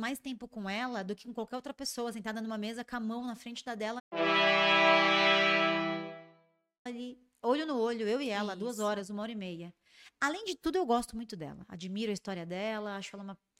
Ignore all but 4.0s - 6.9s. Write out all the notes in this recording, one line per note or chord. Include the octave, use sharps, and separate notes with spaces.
E3 G3 E4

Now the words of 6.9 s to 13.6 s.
ali, olho no olho, eu e ela, Isso. duas horas, uma hora e meia. Além de tudo, eu gosto muito dela. Admiro a história dela, acho ela uma